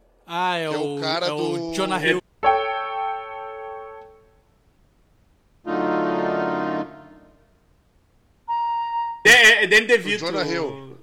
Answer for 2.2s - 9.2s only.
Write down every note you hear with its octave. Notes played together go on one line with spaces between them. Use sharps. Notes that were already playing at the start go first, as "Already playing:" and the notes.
A4 C#5 G5
F#2 D3 A3 D#4 F4
A#5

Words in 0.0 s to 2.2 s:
Ah, é, É o o, cara é o do- Jonah É, Hill.